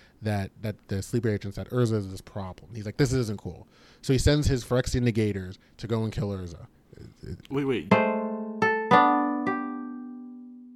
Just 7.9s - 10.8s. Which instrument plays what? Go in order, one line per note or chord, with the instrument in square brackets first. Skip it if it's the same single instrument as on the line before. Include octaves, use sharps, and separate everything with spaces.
[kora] G#3 A3 C5
A4
B3 D4
G4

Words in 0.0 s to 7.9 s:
that that the sleeper agents that Urza is this problem. He's like, this isn't cool. So he sends his Phyrexian negators to go and kill Urza. Wait, wait.